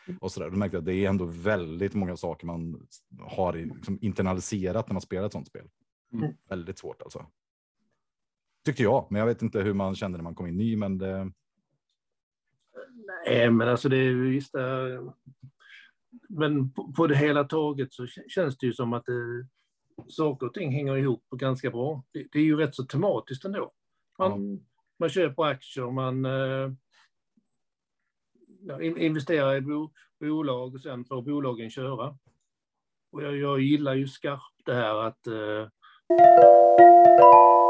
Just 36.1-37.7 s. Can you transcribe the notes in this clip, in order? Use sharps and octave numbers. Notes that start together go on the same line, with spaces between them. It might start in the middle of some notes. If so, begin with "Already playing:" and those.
Already playing: F4 E5
F5
E5
B4 D5
F4 F5
E5
B4 D5 B5
A5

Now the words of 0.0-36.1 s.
och så där. Då märkte jag att det är ändå väldigt många saker man har liksom internaliserat när man spelar ett sånt spel. Mm. Väldigt svårt alltså. Tyckte jag, men jag vet inte hur man kände när man kom in ny. Men det, Nej, men alltså det är ju visst. eh, Men på, på det hela taget så känns det ju som att det, saker och ting hänger ihop ganska bra. Det, det är ju rätt så tematiskt ändå. Man, man köper aktier, man eh, in- investerar i bo, bolag och sen får bolagen köra. Och jag, jag gillar ju skarpt det här att, eh,